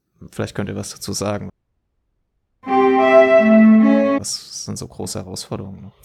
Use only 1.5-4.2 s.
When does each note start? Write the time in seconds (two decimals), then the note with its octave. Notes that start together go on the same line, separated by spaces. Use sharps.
2.65 C4 G4
3.01 E5
3.39 A3
3.82 C#4